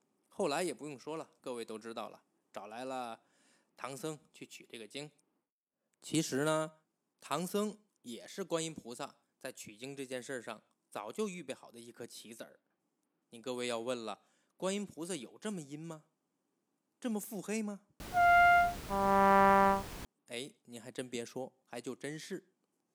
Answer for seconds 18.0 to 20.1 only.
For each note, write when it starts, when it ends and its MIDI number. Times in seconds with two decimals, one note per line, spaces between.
18.15 18.71 77
18.91 19.79 55